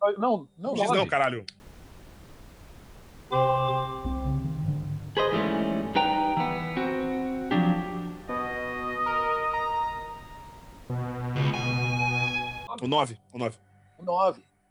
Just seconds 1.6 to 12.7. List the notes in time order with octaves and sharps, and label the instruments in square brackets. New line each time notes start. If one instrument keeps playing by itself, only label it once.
[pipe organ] C3 D6 [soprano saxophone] C4
[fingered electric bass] C2 C4
C#3
D#3
G#2 D3
[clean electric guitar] G#4 B4 C5 D#5
G#2 E3 G3 A3 C#4
G3 D#4 B4 G5 A#5
E3 B3
C4 F#4
F3 F#3 D4 G4
[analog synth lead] B2 [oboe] D#5
[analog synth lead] A#4
A#5
[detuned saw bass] B2
[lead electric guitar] C#2
G#5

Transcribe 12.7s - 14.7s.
O 9. O 9. O 9.